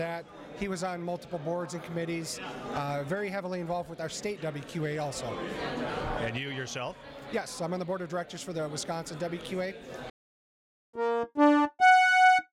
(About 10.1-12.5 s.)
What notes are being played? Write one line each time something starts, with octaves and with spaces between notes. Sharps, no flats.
A#3
D4
F#5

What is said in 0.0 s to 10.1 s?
that. He was on multiple boards and committees, uh, very heavily involved with our state WQA also. And you yourself? Yes, I'm on the board of directors for the Wisconsin WQA,